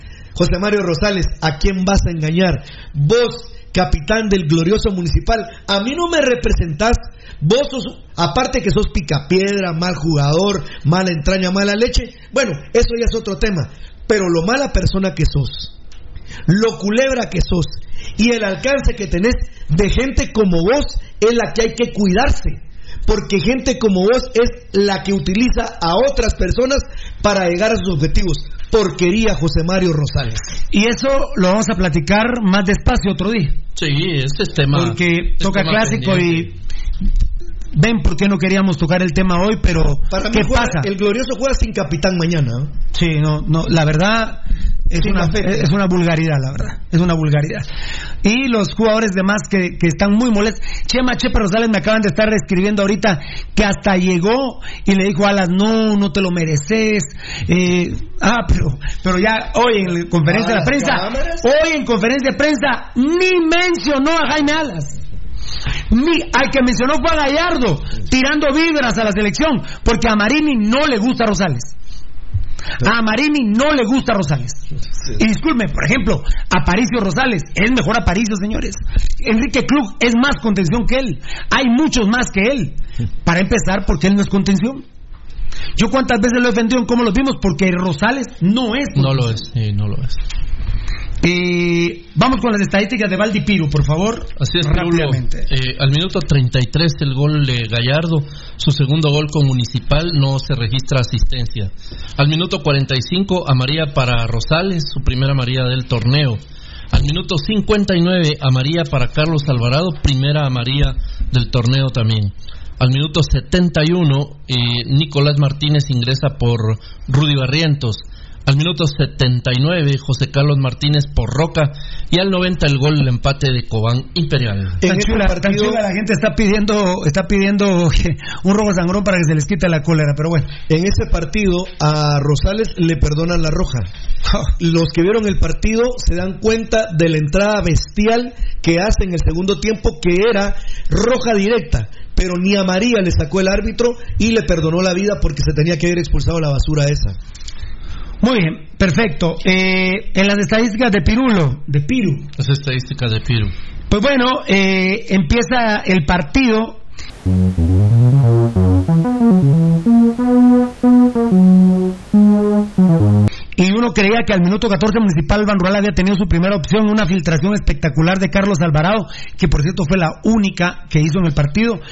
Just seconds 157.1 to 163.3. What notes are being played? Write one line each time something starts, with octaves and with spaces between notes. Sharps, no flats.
F#2
E2
F#2
G#2
A#2
B2
C#3
A#2
F#2
E3
B3
A#3
F#3
C#3
E3
A#3
B3
B3
A#3
F#3
G#3
F#3
E3
G#2